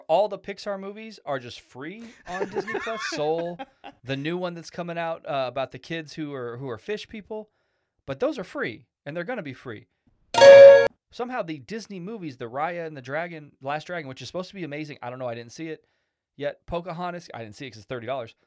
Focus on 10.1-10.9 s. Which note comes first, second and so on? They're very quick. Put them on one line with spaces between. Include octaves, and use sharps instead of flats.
F5 A#5 C#5 A#4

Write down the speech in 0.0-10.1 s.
all the Pixar movies are just free on Disney Plus. Soul, the new one that's coming out uh, about the kids who are who are fish people, but those are free and they're going to be free.